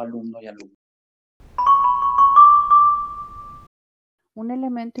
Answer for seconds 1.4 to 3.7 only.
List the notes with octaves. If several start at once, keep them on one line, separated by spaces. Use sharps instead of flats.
B5
C#6
B5
C#6
C#6
D6
D6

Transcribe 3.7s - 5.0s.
Un elemento